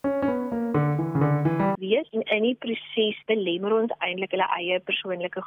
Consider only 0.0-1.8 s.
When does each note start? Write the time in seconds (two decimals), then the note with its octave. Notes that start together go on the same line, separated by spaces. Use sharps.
0.04 C#4
0.22 C#4
0.28 B3
0.52 A#3
0.74 D3
0.99 E3
1.15 C#3
1.21 D3
1.45 E3
1.60 G3